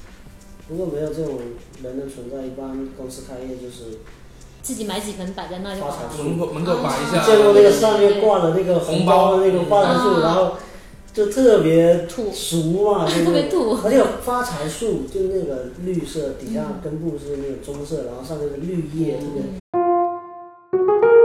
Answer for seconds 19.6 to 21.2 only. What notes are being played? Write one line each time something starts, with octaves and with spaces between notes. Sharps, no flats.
F4
F#4
G#4
A#4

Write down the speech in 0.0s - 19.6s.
如果没有这种人的存在，一般公司开业就是自己买几盆摆在那就好了。发财树门口门口摆一下，见过那个上面挂了那个红包的那个发财树，啊然后就特别土俗嘛， 就是特别土而且有发财树就那个绿色，底下根部是那个棕色，然后上面的绿叶特别